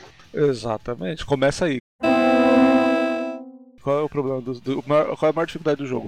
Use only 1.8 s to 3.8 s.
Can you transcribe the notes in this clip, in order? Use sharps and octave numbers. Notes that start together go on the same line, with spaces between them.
B3 C4 E4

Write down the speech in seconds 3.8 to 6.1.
Qual é o problema do, do maior- qual é a maior dificuldade do jogo?